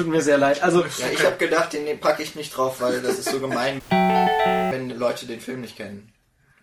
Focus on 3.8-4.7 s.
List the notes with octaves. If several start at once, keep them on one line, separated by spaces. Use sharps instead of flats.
F#3 E5 G5
A4
F#5 A5
A4
E5 G5
F#3